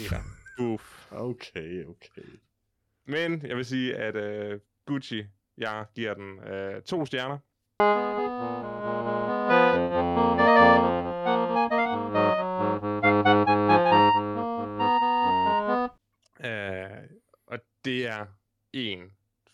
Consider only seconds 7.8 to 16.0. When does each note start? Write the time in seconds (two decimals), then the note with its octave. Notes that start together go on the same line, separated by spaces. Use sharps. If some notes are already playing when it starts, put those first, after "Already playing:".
Already playing: G#3 G#4
7.95 B3
8.16 B3
8.39 A#2
8.61 G#3
8.83 A#2
9.05 G#3
9.27 B3
9.49 F3 B4
9.72 F2
9.94 F2
10.15 A#3
10.38 A#3 D5
10.47 D#5
10.55 F2 D5
10.82 F3
11.04 F3
11.26 A#3 F#5
11.48 A#3
11.55 G#5
11.70 A#3 D#5
11.78 F5
11.85 F#5
11.92 G#2
12.14 F#3 D#5
12.37 F#3
12.59 G#2
12.81 G#2
13.03 G#2 F5
13.25 G#2 F#5
13.47 G#2 G#5
13.69 F3 G#5
13.85 G#5
13.91 G#2 A#5
14.13 G#2
14.35 A#3
14.57 G#2
14.79 B3 A#5
15.01 B3
15.23 F#2
15.45 G#3
15.68 B3